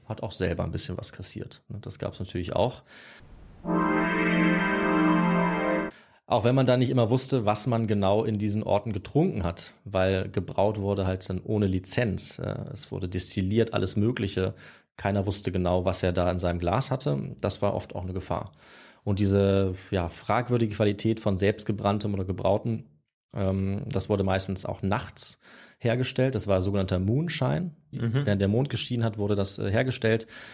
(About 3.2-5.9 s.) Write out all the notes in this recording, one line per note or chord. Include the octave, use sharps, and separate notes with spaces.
F3 G3 A3 D#4 E4 C5